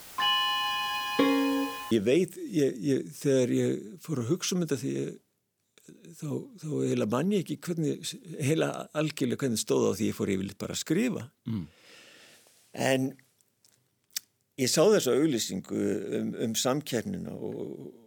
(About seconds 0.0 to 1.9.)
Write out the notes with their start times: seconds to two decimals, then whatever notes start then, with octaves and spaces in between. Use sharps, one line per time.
0.18 G#5 C6 A6 F#7
1.19 C#4 A#4 C5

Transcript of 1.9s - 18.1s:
ég veit, ég, ég, þegar ég fór að hugsa um þetta því ég, þá, þá heila manni ekki hvernig, heila algjörlega hvernig stóð á því ég fór yfirleitt bara að skrifa. Mm. En ég sá þessa auglýsingu um, um samkernina og,